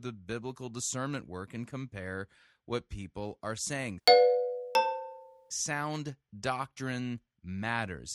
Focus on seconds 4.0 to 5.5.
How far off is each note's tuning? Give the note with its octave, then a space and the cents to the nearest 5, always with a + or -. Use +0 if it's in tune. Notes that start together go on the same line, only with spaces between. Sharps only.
B4 +0 D5 +0 F#5 -45
C5 +0 A5 +25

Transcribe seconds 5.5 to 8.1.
Sound doctrine matters.